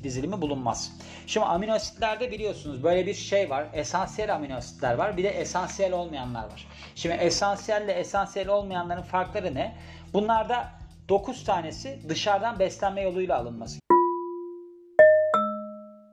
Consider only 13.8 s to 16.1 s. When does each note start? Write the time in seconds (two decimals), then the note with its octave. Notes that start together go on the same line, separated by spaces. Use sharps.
13.90 F4
14.99 D#5
15.34 E6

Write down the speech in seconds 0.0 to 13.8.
dizilimi bulunmaz. Şimdi amino asitlerde biliyorsunuz böyle bir şey var. Esansiyel amino asitler var. Bir de esansiyel olmayanlar var. Şimdi esansiyelle esansiyel olmayanların farkları ne? Bunlarda 9 tanesi dışarıdan beslenme yoluyla alınması